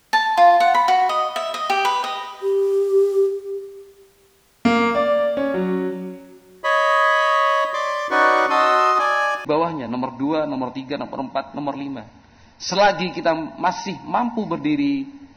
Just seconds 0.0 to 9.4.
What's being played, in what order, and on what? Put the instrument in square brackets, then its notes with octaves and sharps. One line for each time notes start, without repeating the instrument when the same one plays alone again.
[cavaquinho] A5
F4
F#5
B5
F#4
D#5
E5
D#5
G4
B4
D#5
[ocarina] G4
[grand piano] A#3
D5
C#4
F#3
[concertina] C#5 D#5 B5
D5 C6 D6
C#4 D#4 F#4 B4 D5 C#6
F#4 D#5 A5 C6 D#6 E6
D5 G#5